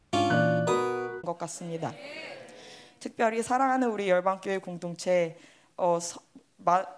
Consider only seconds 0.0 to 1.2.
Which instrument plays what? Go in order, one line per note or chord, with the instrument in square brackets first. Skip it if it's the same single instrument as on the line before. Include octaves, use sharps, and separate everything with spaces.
[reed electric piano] G#2 [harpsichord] C#4 D4 F4
[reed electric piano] A#2 E3 [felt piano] D5 F#6
[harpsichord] B2 D#6 [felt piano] F#4 B5 [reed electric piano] A#4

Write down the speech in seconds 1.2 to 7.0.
것 같습니다. 특별히 사랑하는 우리 열방교회 공동체 어, 서, 마,